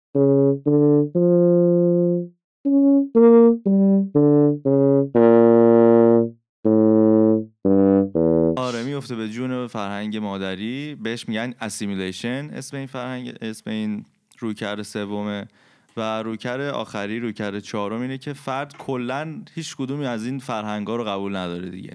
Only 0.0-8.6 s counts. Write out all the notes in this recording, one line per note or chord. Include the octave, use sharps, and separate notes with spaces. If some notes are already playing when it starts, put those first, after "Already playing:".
C#3
D3
F3
C#4
A#3
G3
D3
C#3
A#2
A2
G2
E2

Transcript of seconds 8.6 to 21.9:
آره میفته به جون فرهنگ مادری. بهش میگن assimilation اسم این فرهنگ اسم این رویکرد سومه. و رویکرد آخری رویکرد چهارم اینه که فرد کلا هیچ کدومی از این فرهنگا رو قبول نداره دیگه.